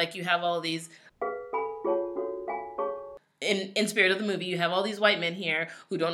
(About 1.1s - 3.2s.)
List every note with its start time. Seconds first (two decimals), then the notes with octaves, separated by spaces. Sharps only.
1.22 G#4 B4 F5
1.53 A4 F5 G#5 B5
1.85 F4 G#4 C#5 F#5 A5
2.16 D4 F#4 A4 C#5 F5
2.47 A4 F5 G#5 B5
2.78 G#4 C#5 F5 A5 C#6